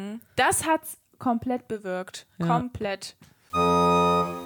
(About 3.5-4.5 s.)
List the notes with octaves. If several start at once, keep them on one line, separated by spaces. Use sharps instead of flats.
F2 D#6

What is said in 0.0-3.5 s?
Das hat's komplett bewirkt. Ja. Komplett.